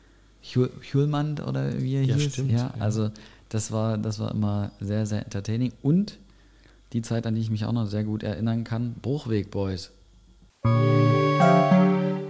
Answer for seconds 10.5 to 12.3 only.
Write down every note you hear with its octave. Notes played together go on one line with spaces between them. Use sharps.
A#2 D3 G4 C#5
F3 E5 F5 G5
F#3